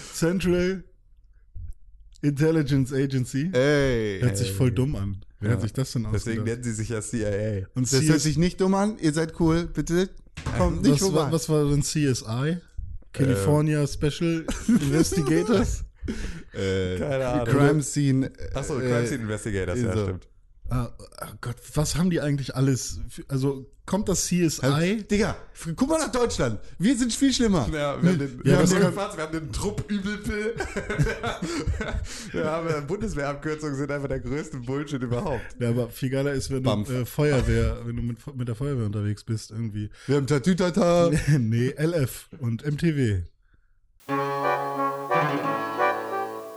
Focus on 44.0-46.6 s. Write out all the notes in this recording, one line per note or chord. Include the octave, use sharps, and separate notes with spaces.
C#3 C#4
F#4 B4 D5 G5
C#4
E3 F#4 B4 D5 G5
D3
C#3
B2
A2 C#4
F#4 B4 D5 G5
G4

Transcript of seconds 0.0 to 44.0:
Central Intelligence Agency. Ey. Hört sich voll dumm an. Wer hat sich das denn Deswegen ausgedacht? nennen sie sich ja CIA. Und Das CS hört sich nicht dumm an. Ihr seid cool. Bitte kommt nicht was, vorbei. was war denn CSI? California Special Investigators? äh, Keine Ahnung. Crime Scene. Achso, äh, Crime Scene Investigators, ja, so. stimmt. Ah, oh Gott, was haben die eigentlich alles? für- Also kommt das CSI? Halt, Digga, guck mal nach Deutschland. Wir sind viel schlimmer. Ja, wir haben den, Ja, wir haben den, kann- wir haben den Trupp-Übelpill. wir haben äh, Bundeswehrabkürzungen sind einfach der größte Bullshit überhaupt. Ja, aber viel geiler ist, wenn Bamf. du äh, Feuerwehr, wenn du mit, mit der Feuerwehr unterwegs bist, irgendwie. Wir haben Tatütata. nee, LF und MTW.